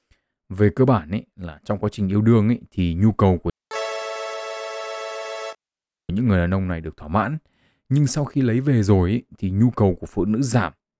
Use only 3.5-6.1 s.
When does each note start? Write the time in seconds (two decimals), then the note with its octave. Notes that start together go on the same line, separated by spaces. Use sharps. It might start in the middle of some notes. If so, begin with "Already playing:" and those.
3.71 A4 C#5 E5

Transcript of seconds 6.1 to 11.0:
những người đàn ông này được thỏa mãn, nhưng sau khi lấy về rồi ấy, thì nhu cầu của phụ nữ giảm